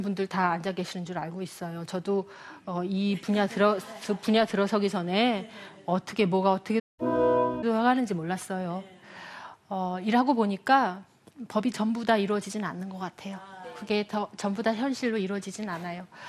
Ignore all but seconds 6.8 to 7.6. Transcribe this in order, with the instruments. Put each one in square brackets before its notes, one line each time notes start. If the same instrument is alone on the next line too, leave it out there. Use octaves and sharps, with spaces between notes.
[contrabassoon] B2 [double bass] D#4 [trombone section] E4 B4